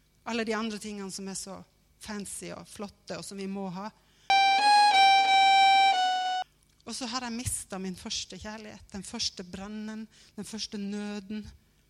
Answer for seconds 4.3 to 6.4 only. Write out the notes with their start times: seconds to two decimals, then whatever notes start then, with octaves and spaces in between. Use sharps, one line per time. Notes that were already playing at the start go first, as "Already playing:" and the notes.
Already playing: G5
4.61 G#5
4.94 G5
5.28 G5
5.95 F#5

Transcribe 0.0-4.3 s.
alle de andre tingene som er så fancy og flotte, og som vi må ha.